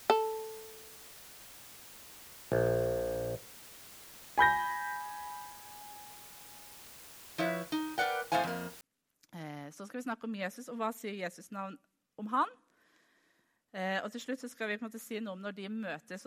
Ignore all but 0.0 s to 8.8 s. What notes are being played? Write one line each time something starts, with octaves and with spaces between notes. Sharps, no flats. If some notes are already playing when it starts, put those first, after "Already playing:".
A4
A#1
G#5 B5 G6 A#6
F3 E4 B4 C#5
D#4
A#4 B4 D5 F#5 G5
F2 A2 A3 C5 F5 G#5
F2 A#3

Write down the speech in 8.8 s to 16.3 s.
Eh, så skal vi snakke om Jesus, og hva sier Jesus navn om han? Eh, og til slutt skal vi på en måte si noe om når de møtes,